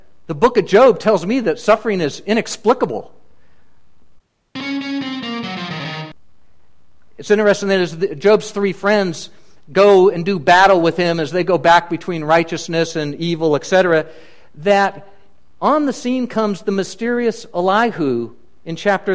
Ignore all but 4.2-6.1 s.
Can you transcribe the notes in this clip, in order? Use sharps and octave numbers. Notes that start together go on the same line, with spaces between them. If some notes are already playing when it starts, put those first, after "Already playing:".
C4
C#4
C#4
C4
A#3
F#3
F3
D#3
C#3
D#3